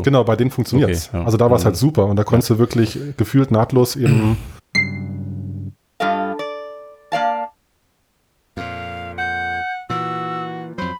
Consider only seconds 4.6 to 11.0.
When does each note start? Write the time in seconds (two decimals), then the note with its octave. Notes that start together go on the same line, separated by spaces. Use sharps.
4.75 G2 C#3 F#3 C7
6.00 G2 G3 F4 A4 D#5 F5
6.39 D5
7.12 A#3 D5 F5 A5
8.57 F2 A#2 F5
9.18 F#5 G6
9.90 A#2 E3 F#4 E6
10.78 F2 F#3 C5 B5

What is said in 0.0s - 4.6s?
du? Genau, bei denen funktioniert's. Okay, ja. Also da war es halt Mhm. super und da konntest du wirklich gefühlt nahtlos eben